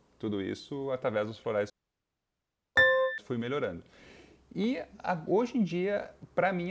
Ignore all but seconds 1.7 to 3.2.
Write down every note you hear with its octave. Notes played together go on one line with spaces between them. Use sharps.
C5 A6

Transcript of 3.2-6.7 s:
fui melhorando. E a, hoje em dia, para mim,